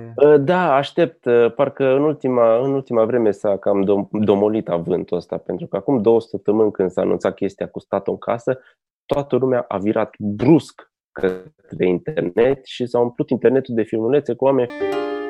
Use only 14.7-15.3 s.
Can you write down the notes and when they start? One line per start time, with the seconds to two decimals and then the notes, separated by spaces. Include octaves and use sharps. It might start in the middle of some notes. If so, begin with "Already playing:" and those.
Already playing: D4
14.80 G4
14.92 F4 G#4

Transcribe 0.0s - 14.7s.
Ă, da, aștept. Ă, parcă în ultima, în ultima vreme s-a cam dom- domolit avântul ăsta, pentru că acum două săptămâni când s-a anunțat chestia cu statul în casă, toată lumea a virat brusc către internet și s-a umplut internetul de filmulețe cu oameni